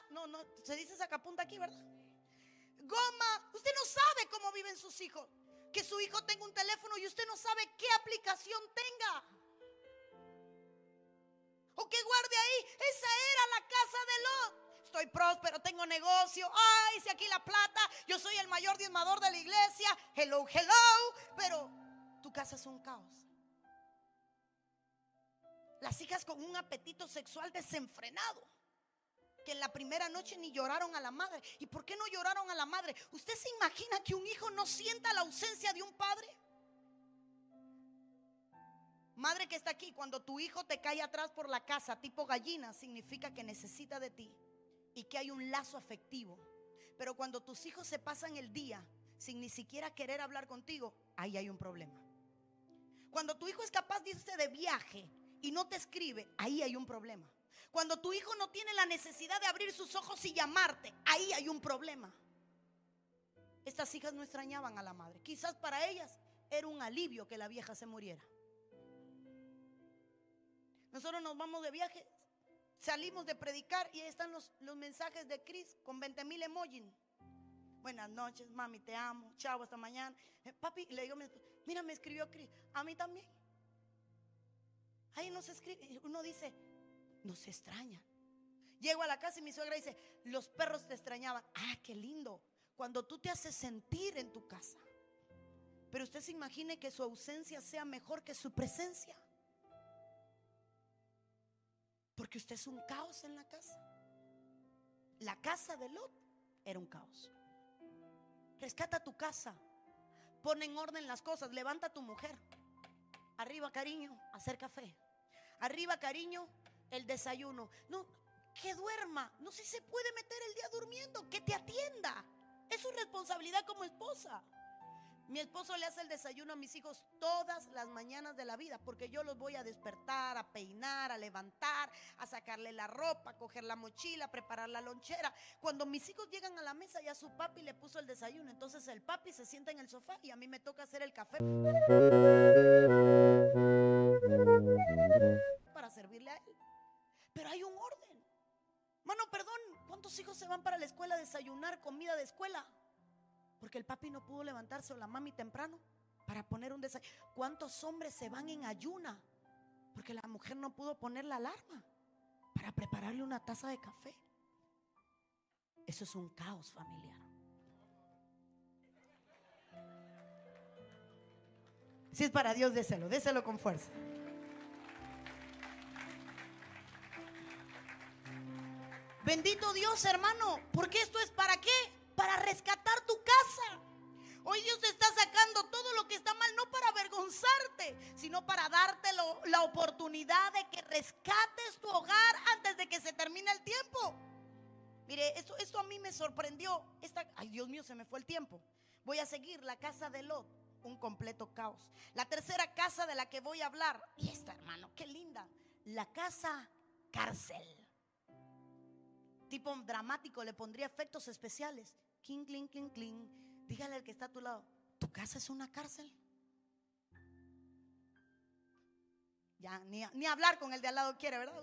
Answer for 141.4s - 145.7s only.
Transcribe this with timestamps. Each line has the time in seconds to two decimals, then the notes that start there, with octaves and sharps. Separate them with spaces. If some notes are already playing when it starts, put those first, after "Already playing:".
Already playing: A#2
141.64 D#5
141.72 E5
141.80 D#5
141.88 B2 C#5
142.00 C#3
142.11 B2
142.21 C#5
142.55 C#3
142.87 B2 B4
143.04 C#5
143.54 B2 B4
144.20 G#2 B4
144.28 C#5
144.36 B4
144.45 A#4
144.64 B4
144.78 F#5
144.85 E2 E5
144.97 E5
145.03 F#2
145.09 D#5
145.14 A#2
145.19 G#2 C#5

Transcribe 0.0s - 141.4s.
No, no, se dice sacapunta aquí, ¿verdad? Goma. Usted no sabe cómo viven sus hijos. Que su hijo tenga un teléfono y usted no sabe qué aplicación tenga. O que guarde ahí. Esa era la casa de Lot. Estoy próspero, tengo negocio. Ay, si aquí la plata. Yo soy el mayor diezmador de la iglesia. Hello, hello. Pero tu casa es un caos. Las hijas con un apetito sexual desenfrenado. Que en la primera noche ni lloraron a la madre. ¿Y por qué no lloraron a la madre? ¿Usted se imagina que un hijo no sienta la ausencia de un padre? Madre que está aquí, cuando tu hijo te cae atrás por la casa tipo gallina, significa que necesita de ti y que hay un lazo afectivo. Pero cuando tus hijos se pasan el día sin ni siquiera querer hablar contigo, ahí hay un problema. Cuando tu hijo es capaz de irse de viaje y no te escribe, ahí hay un problema. Cuando tu hijo no tiene la necesidad de abrir sus ojos y llamarte, ahí hay un problema. Estas hijas no extrañaban a la madre. Quizás para ellas era un alivio que la vieja se muriera. Nosotros nos vamos de viaje, salimos de predicar y ahí están los, los mensajes de Cris con 20 mil emojis. Buenas noches, mami, te amo. Chao, hasta mañana. Eh, papi, le digo, mira, me escribió Cris. A mí también. Ahí no se escribe. Uno dice, nos extraña. Llego a la casa y mi suegra dice, los perros te extrañaban. Ah, qué lindo. Cuando tú te haces sentir en tu casa. Pero usted se imagine que su ausencia sea mejor que su presencia. Porque usted es un caos en la casa. La casa de Lot era un caos. Rescata tu casa. Pon en orden las cosas. Levanta a tu mujer. Arriba, cariño, hacer café. Arriba, cariño, el desayuno. No, que duerma. No si se puede meter el día durmiendo. Que te atienda. Es su responsabilidad como esposa. Mi esposo le hace el desayuno a mis hijos todas las mañanas de la vida porque yo los voy a despertar, a peinar, a levantar, a sacarle la ropa, a coger la mochila, a preparar la lonchera. Cuando mis hijos llegan a la mesa ya su papi le puso el desayuno, entonces el papi se sienta en el sofá y a mí me toca hacer el café